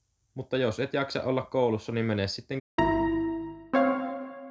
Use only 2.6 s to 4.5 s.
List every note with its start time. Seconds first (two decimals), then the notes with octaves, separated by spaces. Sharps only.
2.78 G#1 E4 A#5
3.73 C4 C#5 F5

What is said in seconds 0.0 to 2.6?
mutta jos et jaksa olla koulussa, niin mene sitten